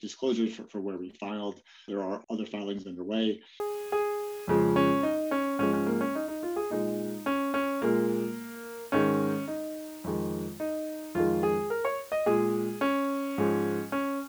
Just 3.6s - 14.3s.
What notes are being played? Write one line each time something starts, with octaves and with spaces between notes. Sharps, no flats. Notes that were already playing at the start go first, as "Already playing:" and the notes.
Already playing: G#4
G#4
F2 C#3 F3 G#3
C#4
D#4
C#4
G#2 F3 G#3 C#4
C#4
A#3
C#4
D#4
D#4
F4
G#4
A#2 G#3 D#4
C#4
C#4
A#2 G#3 A#3
G#2 D#3 G#3 C#4
D#4
F2 D#3 G#3
D#4
F2 D#3 G#3 F4
G#4
A#4
C#5
D#5
A#2 G#3 G#4
C#4
G#2 F3 G#3
C#4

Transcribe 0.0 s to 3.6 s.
disclosures for, for where we filed. There are other filings underway.